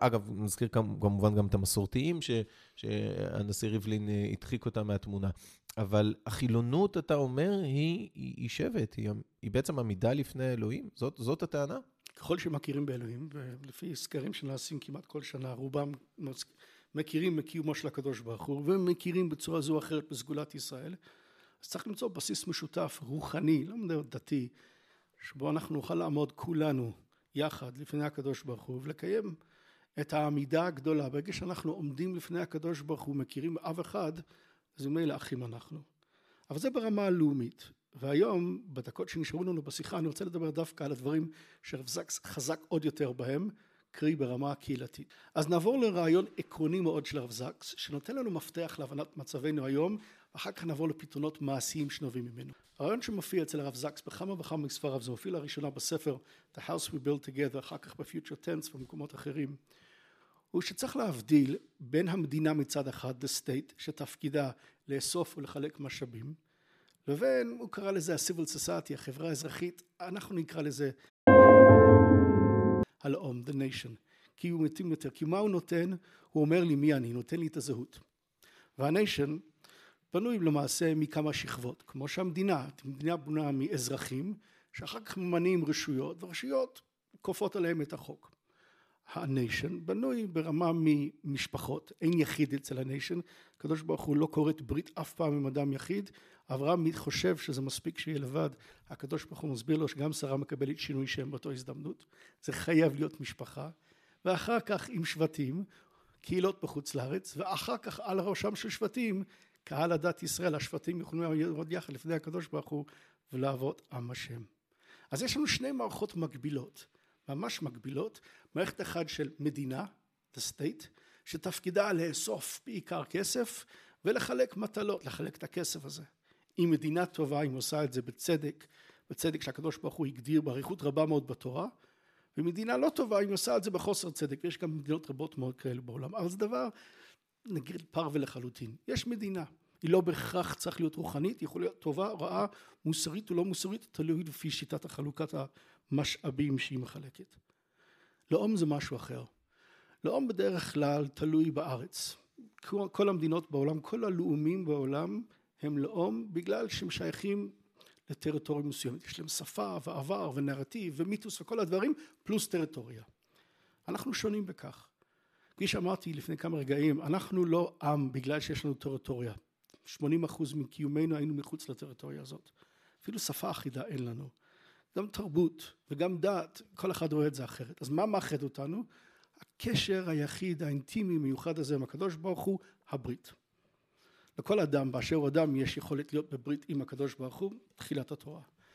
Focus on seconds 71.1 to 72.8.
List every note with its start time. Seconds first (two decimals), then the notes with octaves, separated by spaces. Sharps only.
71.27 G#2 C5
71.48 G#2 C5
71.69 G#2 A4
71.90 G#2
72.11 G#2
72.33 F#3
72.53 A3